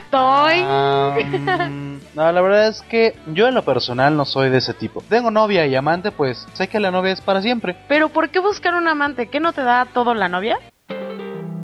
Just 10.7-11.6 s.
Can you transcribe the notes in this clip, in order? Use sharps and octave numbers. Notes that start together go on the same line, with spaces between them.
G3 A4 C5
G4
A4
G4 A#4
E3